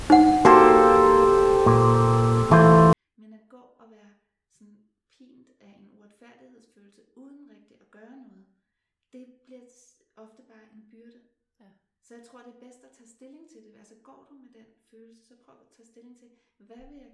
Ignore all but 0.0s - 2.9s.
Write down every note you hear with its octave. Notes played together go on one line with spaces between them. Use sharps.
D#4 F#5
A#3 F#4 G4 A4 C5
A#2
E3 A3 F4 C5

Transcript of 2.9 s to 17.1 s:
Men at gå og være sådan pint af en uretfærdighedsfølelse uden rigtigt at gøre noget, det bliver ofte bare en byrde. Ja. Så jeg tror, det er bedst at tage stilling til det. Altså går du med den følelse, så prøv at tage stilling til, hvad vil jeg